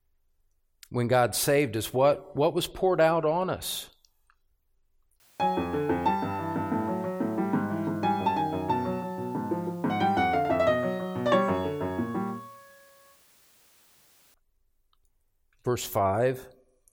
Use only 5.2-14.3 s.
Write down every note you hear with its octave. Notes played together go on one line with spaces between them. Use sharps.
F#3 G#5
F2
D3
F2
G3 A5
G2
E3
G2
A2
F#3
F#3
A2
G3
G#2
E3
G#2
G3 G#5
F#2
A5
D#3 G#5
F#2
B2 A5
F#3
F#3
B2
G#2
F3
F3
G#2
F#5
G3 G5
F2 F#5
D3 F5
F5
F2 E5
E5
B2 D#5
F#3
F#3
B2
D5
G3 C#5
F#2
D3
F#2
A#2
G3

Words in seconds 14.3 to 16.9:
Verse 5